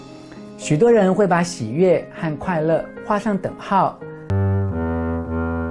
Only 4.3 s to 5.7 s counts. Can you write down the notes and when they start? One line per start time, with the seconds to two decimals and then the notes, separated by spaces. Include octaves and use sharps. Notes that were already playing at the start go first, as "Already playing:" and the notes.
Already playing: G2
4.73 E2
5.29 E2